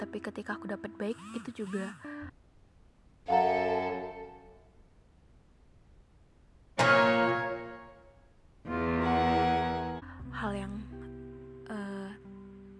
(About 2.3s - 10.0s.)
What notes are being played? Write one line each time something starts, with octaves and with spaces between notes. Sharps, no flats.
F#2 A4 F5 F#5 A#5
A#2 A#3 C#5
E2 F4
A#4 F#5 G#5